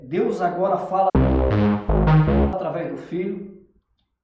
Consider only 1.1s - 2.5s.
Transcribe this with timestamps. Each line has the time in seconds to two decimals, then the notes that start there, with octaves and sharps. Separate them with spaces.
1.15 C2
1.50 G#2
1.89 G#1
2.07 D#3
2.27 C#2